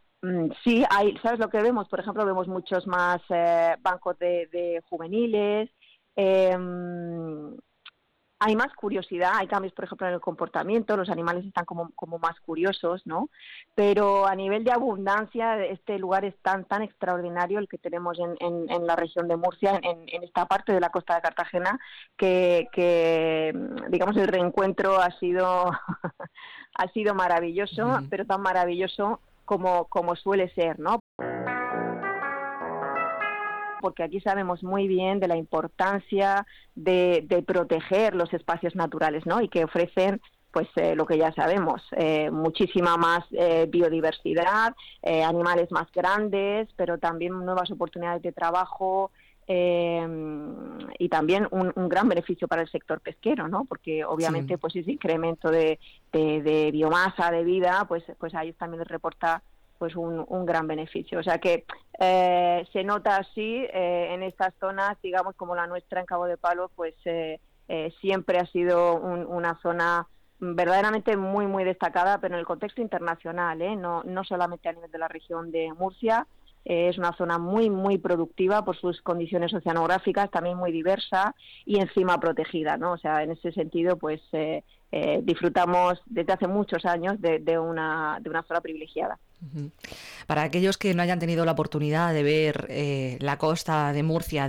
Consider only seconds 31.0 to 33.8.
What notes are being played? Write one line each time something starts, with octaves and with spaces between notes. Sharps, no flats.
B1
B3
A#1
G4
C#4
E2
C#3
E5
G#4
G#4